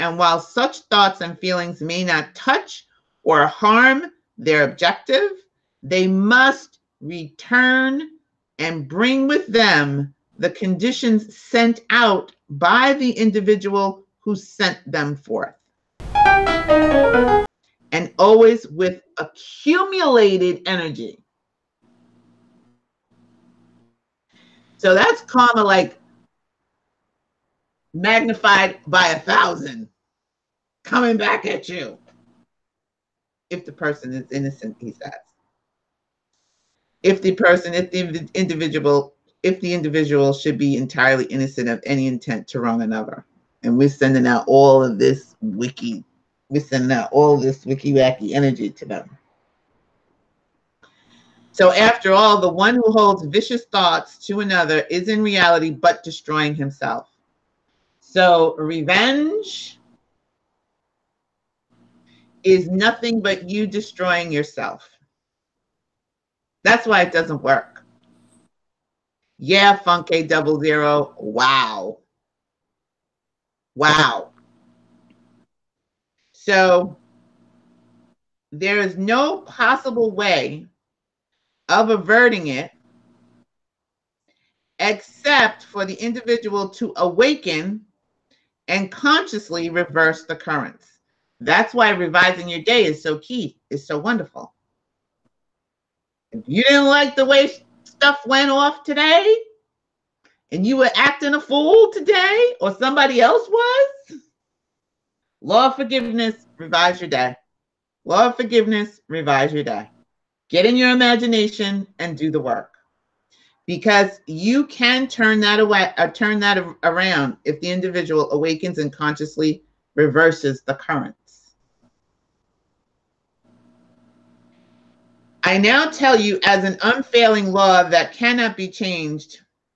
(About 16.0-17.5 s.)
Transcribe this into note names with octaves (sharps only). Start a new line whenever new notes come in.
G#5
G4 G5
E4 E5
D#4 D#5
D#5
C#4 C#5
A#4
B3 B4
G#4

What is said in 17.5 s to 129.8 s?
and always with accumulated energy. So that's karma like magnified by a thousand coming back at you. If the person is innocent, he says if the person, if the individual, if the individual should be entirely innocent of any intent to wrong another. And we're sending out all of this wicky, we're sending out all this wicky wacky energy to them. So after all, the one who holds vicious thoughts to another is in reality but destroying himself. So revenge is nothing but you destroying yourself. That's why it doesn't work. Yeah, Funky double zero. Wow. Wow. So there is no possible way of averting it except for the individual to awaken and consciously reverse the currents. That's why revising your day is so key, is so wonderful. If you didn't like the way stuff went off today, and you were acting a fool today, or somebody else was, law of forgiveness, revise your day. Law of forgiveness, revise your day. Get in your imagination and do the work. Because you can turn that away, uh, turn that around if the individual awakens and consciously reverses the current. I now tell you as an unfailing law that cannot be changed